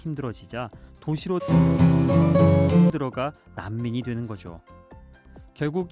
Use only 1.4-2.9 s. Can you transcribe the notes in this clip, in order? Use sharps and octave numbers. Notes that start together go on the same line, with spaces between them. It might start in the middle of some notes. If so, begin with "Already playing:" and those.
Already playing: C#5
E2 C3 E3
E2 C3 E3
F#2 C#3 E3 C#5
D5
F#2 C#3 E3 C#5
D3 F3 C5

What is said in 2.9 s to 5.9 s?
들어가 난민이 되는 거죠. 결국